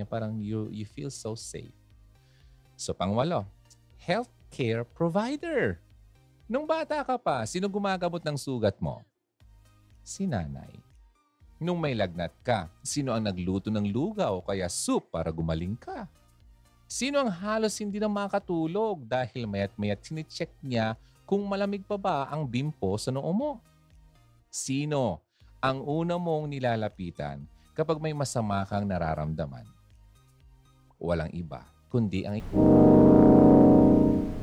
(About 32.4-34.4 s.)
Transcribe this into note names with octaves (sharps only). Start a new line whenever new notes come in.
F#2 C#3 G3 A3 B3 D#4